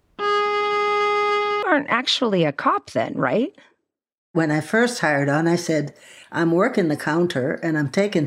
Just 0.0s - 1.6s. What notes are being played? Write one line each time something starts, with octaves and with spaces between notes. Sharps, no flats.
G#4